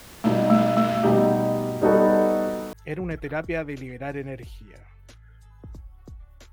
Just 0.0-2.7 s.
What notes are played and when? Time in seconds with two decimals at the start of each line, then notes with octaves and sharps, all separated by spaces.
0.24 B2 G3 A3 D#4 G4
0.50 A3
0.77 A3
1.03 B2 G3 D#4 G4
1.81 G3 B3 D#4 F#4 A4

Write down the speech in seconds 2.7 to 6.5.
Era una terapia de liberar energía.